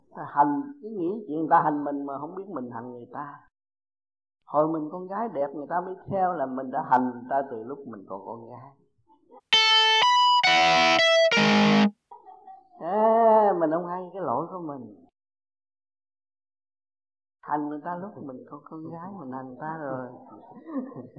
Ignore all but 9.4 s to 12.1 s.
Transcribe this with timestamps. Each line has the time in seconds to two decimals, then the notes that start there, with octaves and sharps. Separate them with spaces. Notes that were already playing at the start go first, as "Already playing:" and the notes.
9.54 A4
10.03 B5
10.44 E4 F#5
10.99 E5
11.32 G#3 A#4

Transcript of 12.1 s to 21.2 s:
À, mình không hay cái lỗi của mình. Hành người ta lúc mình còn con gái mình hành người ta rồi.